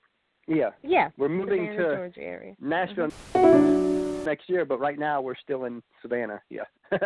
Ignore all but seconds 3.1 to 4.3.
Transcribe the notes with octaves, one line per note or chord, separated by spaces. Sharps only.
F#4
E4
F#3 D4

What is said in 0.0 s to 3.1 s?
yeah Yeah. we're moving Savannah, to Georgia area. Nashville Mhm.